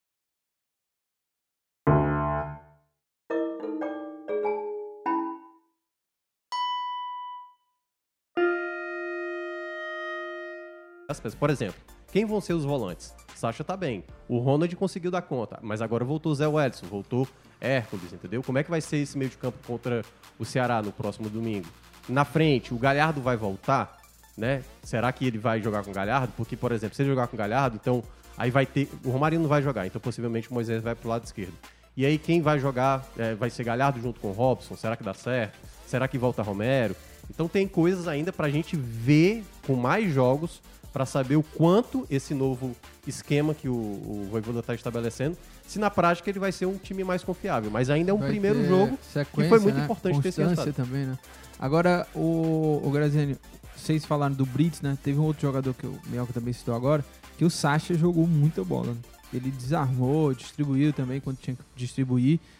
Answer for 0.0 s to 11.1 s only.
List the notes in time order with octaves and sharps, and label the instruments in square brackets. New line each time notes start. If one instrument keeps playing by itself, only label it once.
[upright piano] D2
[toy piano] E4 A#4 D#5 D6 E6
D#4 A4
D5 G5 D6
G#4 D5
G#4 G#5 A5
C#4 E4 G5 A5 B5
[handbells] B5
[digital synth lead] F4 [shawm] D#5